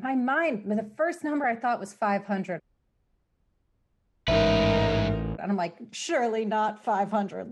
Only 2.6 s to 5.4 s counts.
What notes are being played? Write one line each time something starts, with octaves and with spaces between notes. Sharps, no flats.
A1 G#2 D#4 A#4 B4 E5